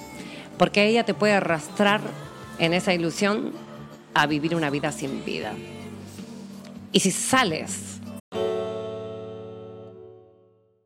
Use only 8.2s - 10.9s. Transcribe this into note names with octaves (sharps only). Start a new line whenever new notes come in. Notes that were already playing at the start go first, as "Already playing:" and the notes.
F#2 A2 A3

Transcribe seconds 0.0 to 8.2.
Porque ella te puede arrastrar en esa ilusión a vivir una vida sin vida. Y si sales